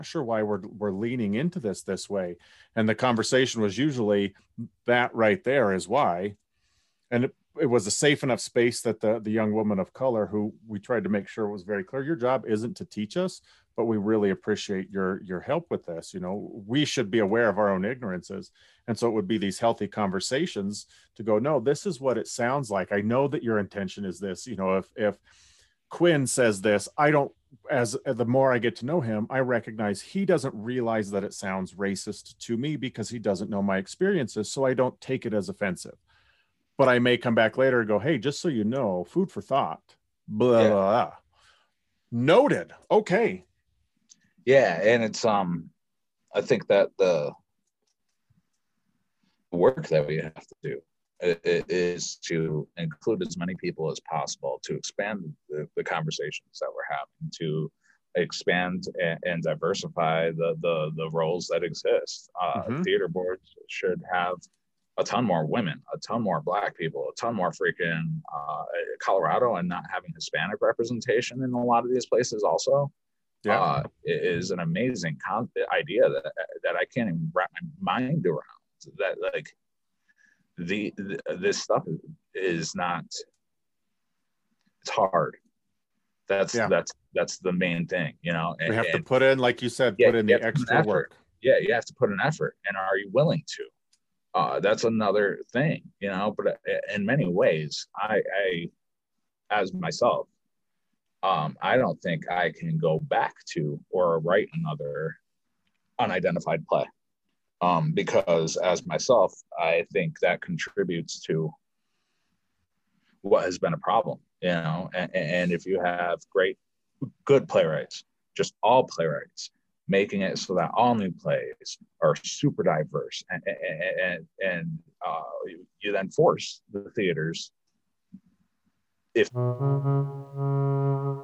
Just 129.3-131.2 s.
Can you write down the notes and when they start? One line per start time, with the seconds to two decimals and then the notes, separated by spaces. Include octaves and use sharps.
129.34 B2
129.58 C#3
129.82 C#3
130.29 C#3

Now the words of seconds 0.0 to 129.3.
sure why we're we're leaning into this this way and the conversation was usually that right there is why and it, was a safe enough space that the the young woman of color who we tried to make sure was very clear your job isn't to teach us but we really appreciate your your help with this you know? We should be aware of our own ignorances. And so it would be these healthy conversations to go no this is what it sounds like. I know that your intention is this you know? If if quinn says this i don't as the more i get to know him i recognize he doesn't realize that it sounds racist to me because he doesn't know my experiences so i don't take it as offensive but i may come back later and go hey just so you know food for thought blah, yeah. blah, blah. noted okay yeah and it's um i think that the work that we have to do is to include as many people as possible to expand the, the conversations that we're having to expand and, and diversify the, the, the roles that exist uh, mm-hmm. theater boards should have a ton more women a ton more black people a ton more freaking uh, colorado and not having hispanic representation in a lot of these places also yeah. uh, is an amazing con- idea that that I can't even wrap my mind around. That like the, the this stuff is not. It's hard. That's yeah. that's that's the main thing, you know. And, we have to put in, like you said, yeah, put in the extra work. Yeah, you have to put an effort, and are you willing to? Uh, that's another thing, you know. But uh, in many ways, I, I as myself, um, I don't think I can go back to or write another unidentified play. Um, because as myself, I think that contributes to what has been a problem, you know. And, and if you have great, good playwrights, just all playwrights, making it so that all new plays are super diverse, and and and uh, you then force the theaters if